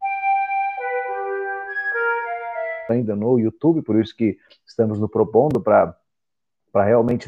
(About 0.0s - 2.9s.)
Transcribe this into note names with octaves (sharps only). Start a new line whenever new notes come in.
G5
B4
G4
G#6
A#4
F5
E5